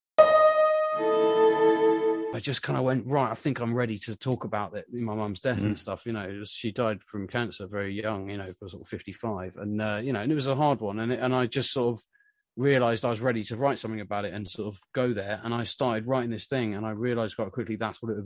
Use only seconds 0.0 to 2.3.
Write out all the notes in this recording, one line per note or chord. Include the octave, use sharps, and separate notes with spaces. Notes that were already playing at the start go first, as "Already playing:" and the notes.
D#5
E4 A4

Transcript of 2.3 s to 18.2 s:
I just kind of went right. I think I'm ready to talk about it. My mum's death and stuff. You know, it was, she died from cancer very young. You know, sort of 55, and uh, you know, and it was a hard one. And it, and I just sort of realized I was ready to write something about it and sort of go there. And I started writing this thing, and I realized quite quickly that's what it would